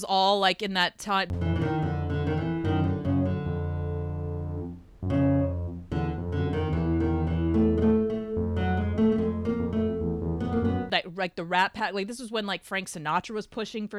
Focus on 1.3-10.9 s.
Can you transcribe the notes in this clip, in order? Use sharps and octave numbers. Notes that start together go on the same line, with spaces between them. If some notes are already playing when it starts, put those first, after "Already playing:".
Already playing: F2
E3
E3
D#3
F2 D3
D3
D#3
E3
F#2 D#3
D3
F#2 C#3
D3
F2
F#2
F2 C#3
E2 D3
F2
D3
F#2
F2
D#3
E2 E3
D#3
E3
A3
G#3
A3
A3
F2
F#3
G#3
A3
A3
F2 G#3
A#3
F2
A3
E2
E2
F2 B3
A#3
F#2 B3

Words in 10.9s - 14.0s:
that like the Rat Pack. Like this was when like Frank Sinatra was pushing for